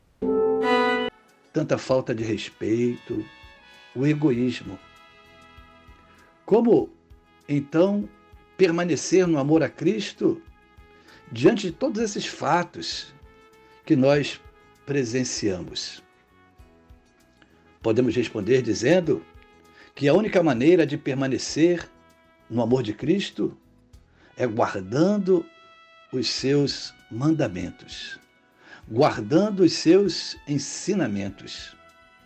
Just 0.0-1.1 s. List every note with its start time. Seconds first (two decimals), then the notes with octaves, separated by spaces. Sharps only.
0.22 G3 C4 A4
0.63 B3 B5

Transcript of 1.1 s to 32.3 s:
tanta falta de respeito, o egoísmo. Como, então, permanecer no amor a Cristo diante de todos esses fatos que nós presenciamos? Podemos responder dizendo que a única maneira de permanecer no amor de Cristo é guardando os seus mandamentos, guardando os seus ensinamentos.